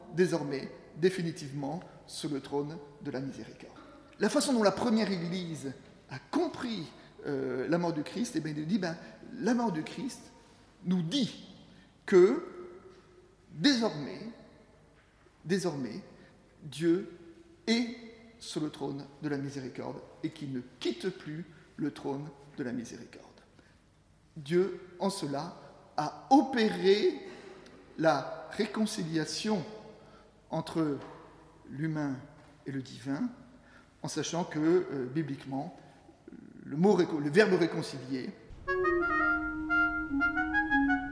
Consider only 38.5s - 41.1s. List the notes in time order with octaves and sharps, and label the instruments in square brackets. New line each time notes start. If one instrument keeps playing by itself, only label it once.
[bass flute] F#4 [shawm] C#5
[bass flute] F4 [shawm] D#5
[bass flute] D#4 [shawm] F5
[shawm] D#5
F5
F5
[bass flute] C#4
[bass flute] D#4 [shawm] F5
[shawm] F#5
G#5
[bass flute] C#4 [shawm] G#5
[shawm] F#5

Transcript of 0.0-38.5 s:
désormais définitivement sur le trône de la miséricorde. La façon dont la première Église a compris euh, la mort du Christ, eh bien, dit, ben, la mort du Christ nous dit que désormais, désormais, Dieu est sur le trône de la miséricorde et qu'il ne quitte plus le trône de la miséricorde. Dieu, en cela, a opéré la réconciliation entre l'humain et le divin, en sachant que, euh, bibliquement, le, verbe réconcilier,